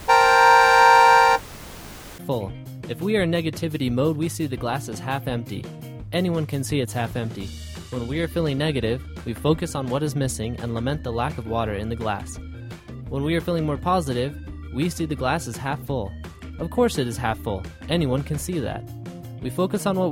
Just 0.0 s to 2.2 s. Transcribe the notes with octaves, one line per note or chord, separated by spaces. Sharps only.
A#4 C5 G5 A5 A#5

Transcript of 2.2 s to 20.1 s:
full? If we are in negativity mode, we see the glass as half empty. Anyone can see it's half empty. When we are feeling negative, we focus on what is missing and lament the lack of water in the glass. When we are feeling more positive, we see the glass as half full. Of course, it is half full. Anyone can see that. We focus on what